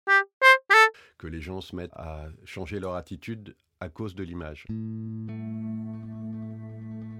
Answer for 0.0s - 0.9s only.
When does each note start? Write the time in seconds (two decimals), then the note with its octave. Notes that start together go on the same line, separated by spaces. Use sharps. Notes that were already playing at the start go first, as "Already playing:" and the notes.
0.08 G4
0.42 C5
0.70 G4
0.74 A4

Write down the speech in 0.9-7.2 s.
que les gens se mettent à changer leur attitude à cause de l'image.